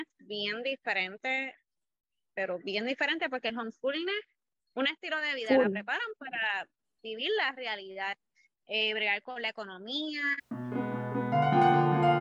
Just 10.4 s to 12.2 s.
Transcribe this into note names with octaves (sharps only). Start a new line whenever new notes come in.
B2
G#3 B3
B2
G#3 B3
D3 F5
F#5
F3 A#3 G5
F#5
D3
F3 A#3
F5